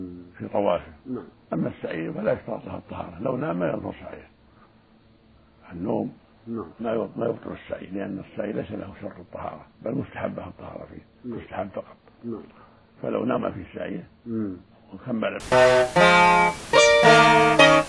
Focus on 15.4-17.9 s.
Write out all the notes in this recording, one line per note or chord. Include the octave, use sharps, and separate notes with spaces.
B2
F3 G#3
A#4 C5 D5
D#3 A3 A#3
D#3 C#4 D#5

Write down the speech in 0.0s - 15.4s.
في طوافه. نعم. أما السعي فلا يشترط له الطهارة. لو نام ما يضر سعيه. النوم نعم. ما ما يبطل السعي لأن السعي ليس له شرط الطهارة بل مستحبه الطهارة فيه نعم. مستحب فقط. نعم. فلو نام في سعيه. وكمل